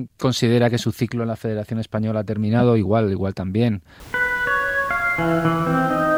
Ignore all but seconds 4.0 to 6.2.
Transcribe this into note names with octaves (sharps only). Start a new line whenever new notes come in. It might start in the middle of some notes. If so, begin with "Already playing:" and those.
B4
C#5
F5
E3
E3
C4
D#4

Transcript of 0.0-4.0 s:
considera que su ciclo en la Federación Española ha terminado, igual, igual también,